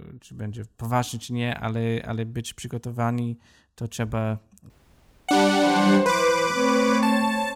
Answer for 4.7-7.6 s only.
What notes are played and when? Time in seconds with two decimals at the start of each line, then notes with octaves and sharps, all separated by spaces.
5.29 G3 D4 F#5
5.59 E3 F#3 C5
6.06 B4 D6
6.52 A3 C4 C#5
7.03 A5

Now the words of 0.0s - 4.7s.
czy będzie poważnie, czy nie, ale, ale być przygotowani to trzeba e,